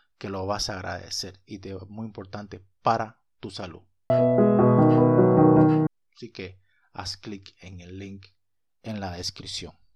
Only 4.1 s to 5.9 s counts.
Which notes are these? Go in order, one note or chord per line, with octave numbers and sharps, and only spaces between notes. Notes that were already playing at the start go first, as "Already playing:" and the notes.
Already playing: B2 E5
B3
G#3
B2
D#3
B3
F#3
D#3
D#3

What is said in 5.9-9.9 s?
Así que haz clic en el link en la descripción.